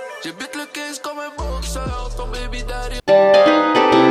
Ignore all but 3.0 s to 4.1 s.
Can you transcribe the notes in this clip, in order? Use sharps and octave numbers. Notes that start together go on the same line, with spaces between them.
G3 A5
C5 D#5 F5 G#5
D#4 B4
C4 G4 A4 B4
C3 E4 A4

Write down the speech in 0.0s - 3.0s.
J'habite le case comme un boxeur. Ton baby daddy